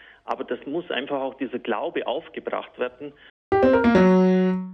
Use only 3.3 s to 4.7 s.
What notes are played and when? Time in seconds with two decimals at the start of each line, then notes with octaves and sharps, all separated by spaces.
3.52 G4
3.63 C4
3.73 A#4
3.84 A#3
3.95 F#3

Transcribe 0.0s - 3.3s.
Aber das muss einfach auch dieser Glaube aufgebracht werden.